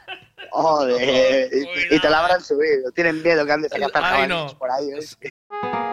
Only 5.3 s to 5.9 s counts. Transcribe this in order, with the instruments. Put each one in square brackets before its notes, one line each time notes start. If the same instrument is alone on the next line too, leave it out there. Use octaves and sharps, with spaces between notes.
[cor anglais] G#4
[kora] B3
A#3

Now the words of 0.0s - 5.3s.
Joder, y, y te la habrán subido. Tienen miedo que andes a cazar Ay, no. por ahí. ¿eh?